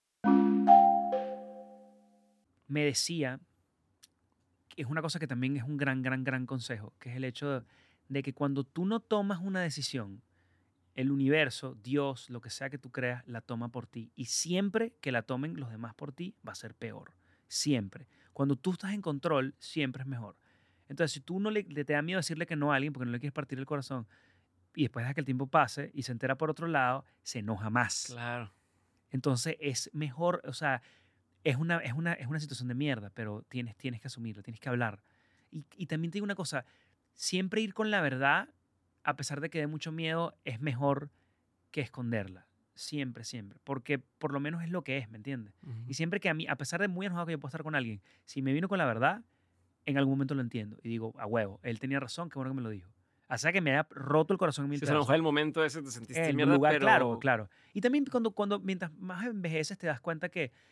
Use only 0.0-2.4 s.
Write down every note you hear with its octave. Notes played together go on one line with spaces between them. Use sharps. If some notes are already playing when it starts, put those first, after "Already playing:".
G#3 C#4 F4
F5 G5
C5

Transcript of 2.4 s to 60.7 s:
me decía, que es una cosa que también es un gran, gran, gran consejo, que es el hecho de, de que cuando tú no tomas una decisión, el universo, Dios, lo que sea que tú creas, la toma por ti. Y siempre que la tomen los demás por ti, va a ser peor. Siempre. Cuando tú estás en control, siempre es mejor. Entonces, si tú no le, te da miedo decirle que no a alguien porque no le quieres partir el corazón, y después deja que el tiempo pase y se entera por otro lado, se enoja más. Claro. Entonces es mejor, o sea, es una, es una, es una situación de mierda, pero tienes, tienes que asumirlo, tienes que hablar. Y, y también te digo una cosa, siempre ir con la verdad, a pesar de que dé mucho miedo, es mejor que esconderla. Siempre, siempre. Porque por lo menos es lo que es, ¿me entiendes? Y siempre que a mí, a pesar de muy enojado que yo puedo estar con alguien, si me vino con la verdad, en algún momento lo entiendo. Y digo, a huevo, él tenía razón, qué bueno que me lo dijo. O sea que me haya roto el corazón en mil Sí, o sea, pedazos. el momento ese te sentiste En mierda, lugar, pero... claro, claro. Y también cuando, cuando mientras más envejeces te das cuenta que,